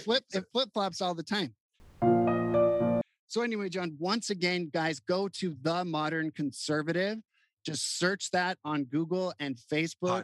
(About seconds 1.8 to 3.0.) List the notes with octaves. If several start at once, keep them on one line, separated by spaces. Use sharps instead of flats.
A#2 F3 F5
D#5
D5
A#2 F3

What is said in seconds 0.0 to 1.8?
flip, it flip flops all the time.